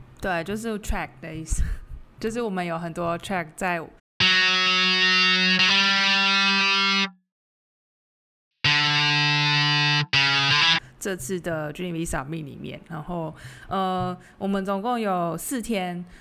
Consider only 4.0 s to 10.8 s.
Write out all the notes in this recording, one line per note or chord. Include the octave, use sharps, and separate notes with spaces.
F#3
F#3
G3
D3
C#3
D3
E3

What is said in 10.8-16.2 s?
这次的 G0V Summit 里面，然后 呃，我们总共有四天，